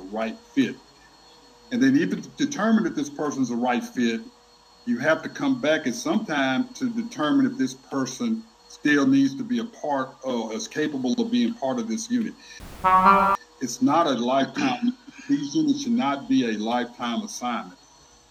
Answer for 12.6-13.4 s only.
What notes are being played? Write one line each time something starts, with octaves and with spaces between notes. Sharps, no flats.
F#3
G3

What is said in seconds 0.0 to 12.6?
right fit. And then even to determine if this person is the right fit, you have to come back at some time to determine if this person still needs to be a part of, is capable of being part of this unit.